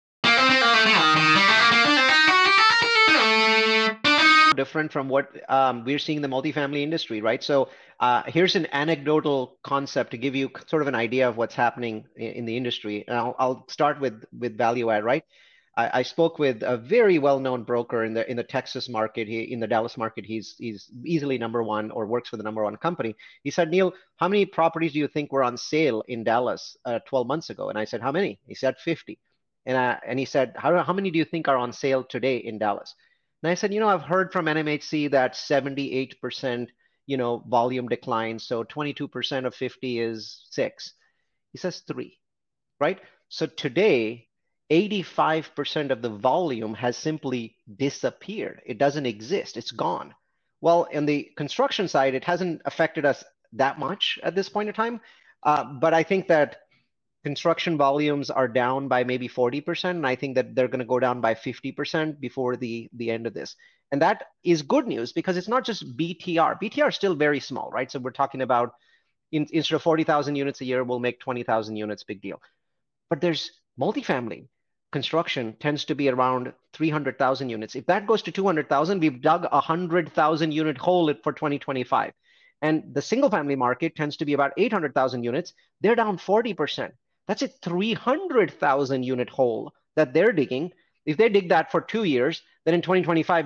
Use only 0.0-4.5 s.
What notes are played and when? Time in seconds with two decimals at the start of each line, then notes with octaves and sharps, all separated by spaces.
0.25 A#3
0.37 C4
0.50 C4
0.61 A#3
0.74 A3
0.86 A3
0.98 D#3
1.16 D#3
1.35 G3
1.48 A3
1.59 A#3
1.72 A#3
1.85 D4
1.97 C4
2.09 D#4
2.28 F#4
2.46 G4
2.58 A4
2.70 A#4
2.82 A#4
2.95 A4
3.08 D#4
3.19 A3
4.05 D4
4.18 D#4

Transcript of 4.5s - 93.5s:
different from what um, we're seeing in the multifamily industry, right? So uh, here's an anecdotal concept to give you sort of an idea of what's happening in, in the industry. And I'll, I'll start with with value add, right? I, I spoke with a very well-known broker in the in the Texas market. He in the Dallas market, he's he's easily number one or works for the number one company. He said, Neal, how many properties do you think were on sale in Dallas uh, 12 months ago? And I said, how many? He said 50. And, uh, and he said, how, how many do you think are on sale today in Dallas? And I said, you know, I've heard from NMHC that 78%, you know, volume decline. So 22% of 50 is six. He says three, right? So today, 85% of the volume has simply disappeared. It doesn't exist. It's gone. Well, in the construction side, it hasn't affected us that much at this point in time. Uh, but I think that construction volumes are down by maybe 40%, and I think that they're going to go down by 50% before the, the end of this. And that is good news because it's not just BTR. BTR is still very small, right? So we're talking about in, instead of 40,000 units a year, we'll make 20,000 units, big deal. But there's multifamily construction tends to be around 300,000 units. If that goes to 200,000, we've dug a 100,000 unit hole for 2025. And the single family market tends to be about 800,000 units. They're down 40%. That's a 300,000 unit hole that they're digging. If they dig that for two years, then in 2025,